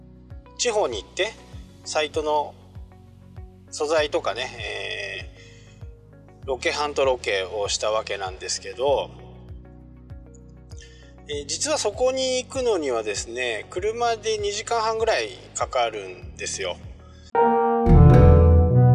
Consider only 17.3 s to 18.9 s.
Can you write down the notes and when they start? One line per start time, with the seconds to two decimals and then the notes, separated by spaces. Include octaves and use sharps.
17.35 A#3 A#4 G5
17.86 E1 D3 D#3 F4
18.10 E2 C#3 F#3 D#4 F#4 B4
18.70 B2 B3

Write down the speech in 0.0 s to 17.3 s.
地方に行ってサイトの素材とかね、えー、ロケハントロケをしたわけなんですけど、えー、実はそこに行くのにはですね車で2時間半ぐらいかかるんですよ。